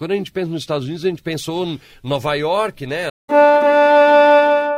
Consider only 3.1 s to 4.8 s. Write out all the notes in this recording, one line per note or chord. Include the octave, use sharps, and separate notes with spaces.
D4
D4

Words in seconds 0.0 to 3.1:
Quando a gente pensa nos Estados Unidos, a gente pensou em Nova York, né?